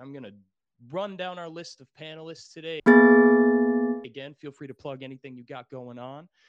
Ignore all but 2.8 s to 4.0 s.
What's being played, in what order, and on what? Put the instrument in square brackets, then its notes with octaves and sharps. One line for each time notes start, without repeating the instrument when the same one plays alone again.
[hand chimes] A#3 B3 G#4 A6